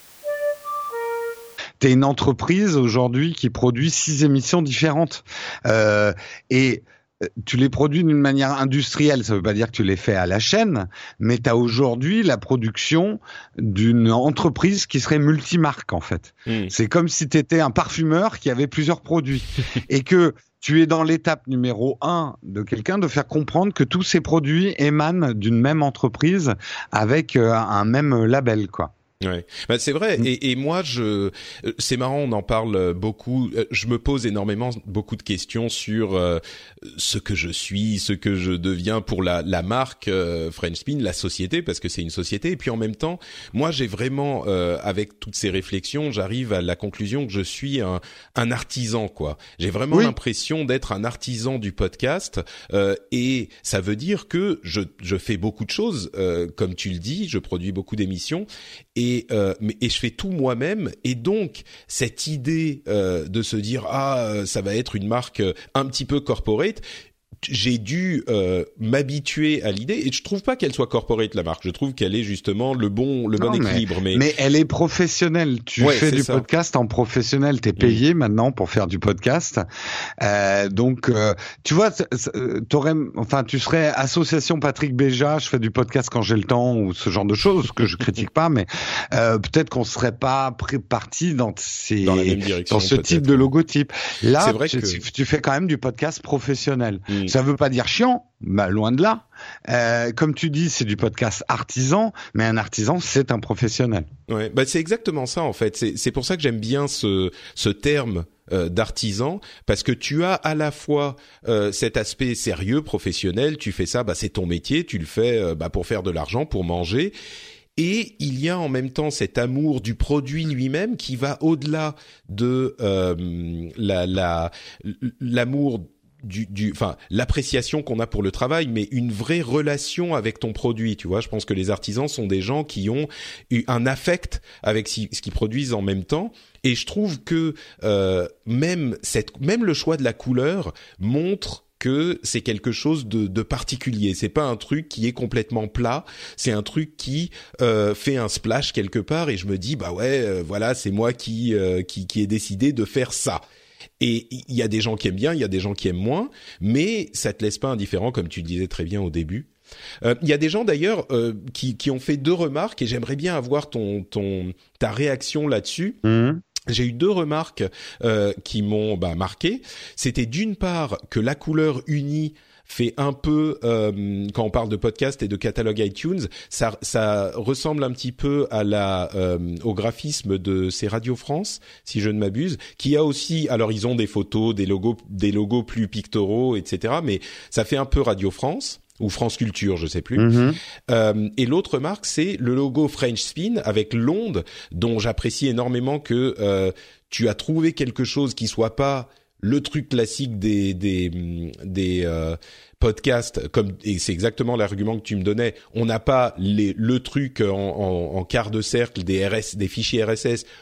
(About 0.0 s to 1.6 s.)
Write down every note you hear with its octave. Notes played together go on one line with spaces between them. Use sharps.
D5
D6
A#4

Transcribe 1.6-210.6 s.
T'es une entreprise aujourd'hui qui produit six émissions différentes. Euh, et tu les produis d'une manière industrielle, ça veut pas dire que tu les fais à la chaîne, mais tu as aujourd'hui la production d'une entreprise qui serait multimarque en fait. Mm. C'est comme si tu étais un parfumeur qui avait plusieurs produits et que tu es dans l'étape numéro un de quelqu'un de faire comprendre que tous ces produits émanent d'une même entreprise avec euh, un même label quoi. Ouais, bah, c'est vrai. Mm. Et, et, moi, je, euh, c'est marrant, on en parle beaucoup. Euh, je me pose énormément beaucoup de questions sur euh, ce que je suis, ce que je deviens pour la, la marque euh, French Spin, la société, parce que c'est une société. Et puis en même temps, moi, j'ai vraiment, avec toutes ces réflexions, j'arrive à la conclusion que je suis un, un artisan, quoi. J'ai vraiment l'impression d'être un artisan du podcast, et ça veut dire que je, je fais beaucoup de choses, comme tu le dis, je produis beaucoup d'émissions et euh, et je fais tout moi-même. Et donc cette idée euh, de se dire ah euh, ça va être une marque un petit peu corporate j'ai dû euh, m'habituer à l'idée et je trouve pas qu'elle soit corporate la marque. Je trouve qu'elle est justement le bon le bon équilibre. Mais, mais elle est professionnelle. Tu fais du podcast en professionnel. T'es payé maintenant pour faire du podcast. Euh, donc euh, tu vois, t'aurais, enfin tu serais association Patrick Béja. Je fais du podcast quand j'ai le temps ou ce genre de choses que je critique pas, mais euh, peut-être qu'on serait pas parti dans ces dans, dans ce type de logotype. Là, vrai tu, que... tu, fais quand même du podcast professionnel. Mm. Ça veut pas dire chiant, bah, loin de là. Euh, comme tu dis, c'est du podcast artisan, mais un artisan, c'est un professionnel. Ouais, bah c'est exactement ça en fait. C'est pour ça que j'aime bien ce ce terme euh, d'artisan parce que tu as à la fois euh, cet aspect sérieux professionnel. Tu fais ça, bah c'est ton métier. Tu le fais euh, bah, pour faire de l'argent, pour manger. Et il y a en même temps cet amour du produit lui-même qui va au-delà de euh, la l'amour du, du, enfin, l'appréciation qu'on a pour le travail, mais une vraie relation avec ton produit. Tu vois, je pense que les artisans sont des gens qui ont eu un affect avec ce qu'ils produisent en même temps. Et je trouve que euh, même cette, même le choix de la couleur montre que c'est quelque chose de, de particulier. C'est pas un truc qui est complètement plat. C'est un truc qui euh, fait un splash quelque part. Et je me dis bah ouais, euh, voilà, c'est moi qui, euh, qui qui ai décidé de faire ça. Et il y a des gens qui aiment bien, il y a des gens qui aiment moins, mais ça te laisse pas indifférent, comme tu disais très bien au début. Euh, il y a des gens d'ailleurs euh, qui, qui ont fait deux remarques et j'aimerais bien avoir ton, ton ta réaction là-dessus. Mmh. J'ai eu deux remarques euh, qui m'ont bah, marqué. C'était d'une part que la couleur unie fait un peu euh, quand on parle de podcast et de catalogue iTunes, ça, ça ressemble un petit peu à la euh, au graphisme de ces Radio France, si je ne m'abuse, qui a aussi, alors ils ont des photos, des logos, des logos plus pictoraux, etc. Mais ça fait un peu Radio France ou France Culture, je sais plus. Mm-hmm. Euh, et l'autre marque, c'est le logo French Spin avec l'onde, dont j'apprécie énormément que euh, tu as trouvé quelque chose qui soit pas le truc classique des des des euh, podcasts comme et c'est exactement l'argument que tu me donnais on n'a pas les le truc en, en, en, quart de cercle des RS des fichiers RSS